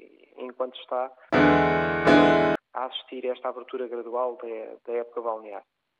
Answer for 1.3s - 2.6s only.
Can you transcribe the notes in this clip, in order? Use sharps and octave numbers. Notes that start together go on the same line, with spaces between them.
E2 D3 G#3 B3 E4
E2 D3 G#3 B3 E4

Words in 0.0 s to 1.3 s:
enquanto está